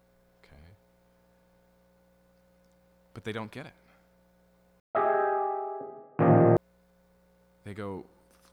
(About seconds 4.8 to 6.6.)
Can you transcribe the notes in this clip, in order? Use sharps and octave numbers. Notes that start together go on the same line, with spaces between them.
G4 G#4 D#5 E5
A1 A#2 D#3 F3 G4 D#5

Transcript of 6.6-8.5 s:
They go,